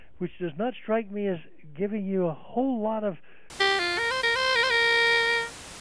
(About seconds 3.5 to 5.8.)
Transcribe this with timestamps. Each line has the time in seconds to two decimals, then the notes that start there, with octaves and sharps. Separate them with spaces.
3.60 G4
3.80 F4
3.98 A#4
4.11 C5
4.23 A#4
4.36 C5
4.55 A#4
4.63 C5
4.70 A#4